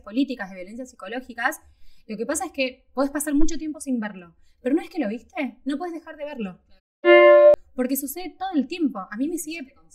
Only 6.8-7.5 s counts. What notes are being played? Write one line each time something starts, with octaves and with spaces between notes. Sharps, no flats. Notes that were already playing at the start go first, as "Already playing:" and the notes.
F4 D5